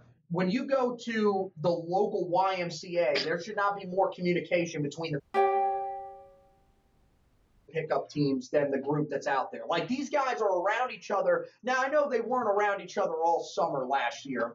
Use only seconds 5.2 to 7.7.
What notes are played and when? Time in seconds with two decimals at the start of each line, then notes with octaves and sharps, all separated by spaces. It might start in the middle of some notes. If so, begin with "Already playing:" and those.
5.34 G4 C#5 G5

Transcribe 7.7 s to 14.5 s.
pickup teams than the group that's out there. Like these guys are around each other. Now I know they weren't around each other all summer last year.